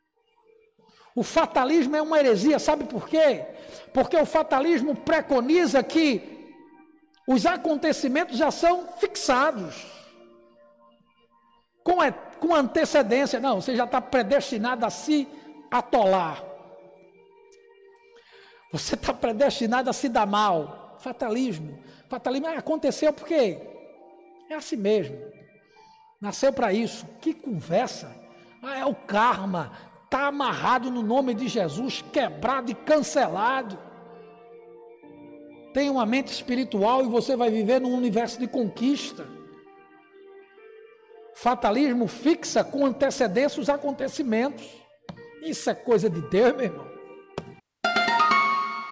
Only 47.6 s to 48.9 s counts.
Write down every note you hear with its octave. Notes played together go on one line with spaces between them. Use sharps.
F5
F5
A#5
D#6
C#6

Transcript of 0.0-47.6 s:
O fatalismo é uma heresia, sabe por quê? Porque o fatalismo preconiza que os acontecimentos já são fixados. Com, com antecedência, não, você já está predestinado a se atolar. Você está predestinado a se dar mal. Fatalismo. Fatalismo ah, aconteceu porque é assim mesmo. Nasceu para isso. Que conversa. Ah, é o karma está amarrado no nome de Jesus, quebrado e cancelado. Tenha uma mente espiritual e você vai viver num universo de conquista. Fatalismo fixa com antecedência os acontecimentos. Isso é coisa de Deus, meu irmão.